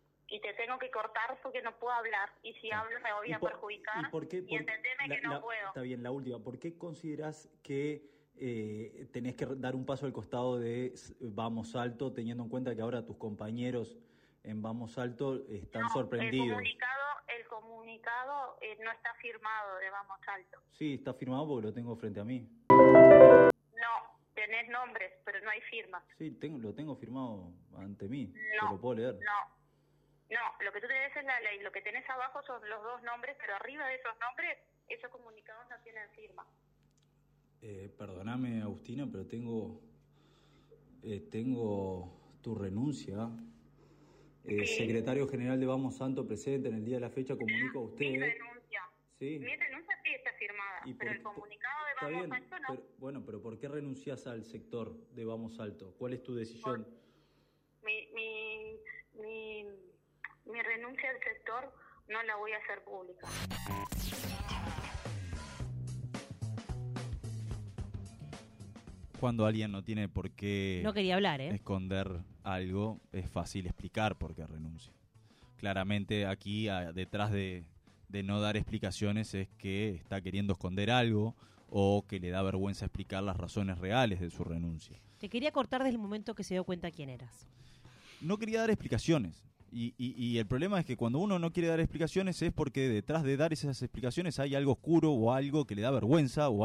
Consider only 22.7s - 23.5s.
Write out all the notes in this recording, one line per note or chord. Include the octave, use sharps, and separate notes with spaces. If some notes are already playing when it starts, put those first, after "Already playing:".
Already playing: C3 G3 C4 E4 B5
C5
E5
D5
C5
B4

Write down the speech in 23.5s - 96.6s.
No, tenés nombres, pero no hay firmas. Sí, tengo, lo tengo firmado ante mí. No, lo puedo leer. no, No, lo que tú tenés es la ley, lo que tenés abajo son los dos nombres, pero arriba de esos nombres, esos comunicados no tienen firma. Eh, perdóname, Agustina, pero tengo, eh, tengo tu renuncia. Eh, Sí. Secretario General de Vamos Santo presente en el día de la fecha, comunico a Mi usted. renuncia. Sí. Mi renuncia sí está firmada, Y pero por- el comunicado de Vamos bien, Alto no. pero- bueno, pero ¿por qué renuncias al sector de Vamos Alto? ¿Cuál es tu decisión? Mi, mi, mi, mi renuncia al sector no la voy a hacer pública. Cuando alguien no tiene por qué No quería hablar, ¿eh? esconder algo, es fácil explicar por qué renuncia. Claramente aquí, a- detrás de, de no dar explicaciones, es que está queriendo esconder algo o que le da vergüenza explicar las razones reales de su renuncia. Te quería cortar desde el momento que se dio cuenta quién eras. no quería dar explicaciones. Y, y- y el problema es que cuando uno no quiere dar explicaciones es porque detrás de dar esas explicaciones hay algo oscuro o algo que le da vergüenza o